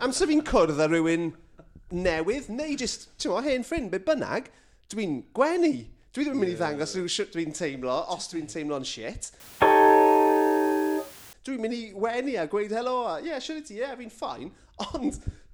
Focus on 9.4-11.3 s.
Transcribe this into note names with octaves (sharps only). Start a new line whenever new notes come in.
D#4 G4 A4 C#5 C#6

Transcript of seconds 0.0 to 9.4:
fi cwrdd â rhywun newydd, neu just, ti'n mo, hen ffrind, be bynnag, dwi'n gwenu. Dwi ddim yn mynd i ddangos rhyw shwt dwi'n teimlo, os dwi'n teimlo'n shit.